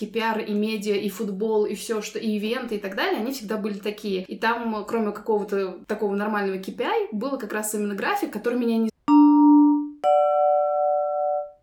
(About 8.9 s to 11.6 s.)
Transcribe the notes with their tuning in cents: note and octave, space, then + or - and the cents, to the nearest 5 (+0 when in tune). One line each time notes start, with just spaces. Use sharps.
D4 +0 A#5 +0
D5 +0 F#5 +0 E6 +35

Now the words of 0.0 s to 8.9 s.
пиар, и медиа, и футбол, и все, что и ивенты и так далее, они всегда были такие. И там, кроме какого-то такого нормального KPI, было как раз именно график, который меня не